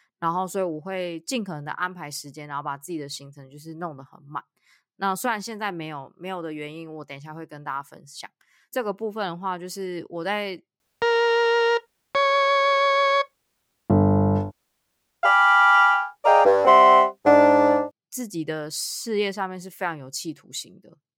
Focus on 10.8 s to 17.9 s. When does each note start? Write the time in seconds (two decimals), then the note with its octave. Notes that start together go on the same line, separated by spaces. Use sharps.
11.02 A#4
12.15 C#5
13.90 G1
15.23 G5 G#5 B5 D6 F6
16.25 G#4 D5 D#5 F5 G5 A#5
16.45 G2
16.65 G3 C4 E5 F#5 C6
17.25 G#2 D4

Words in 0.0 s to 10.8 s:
然后所以我会尽可能的安排时间，然后把自己的行程就是弄得很满。那虽然现在没有没有的原因，我等一下会跟大家分享这个部分的话，就是我在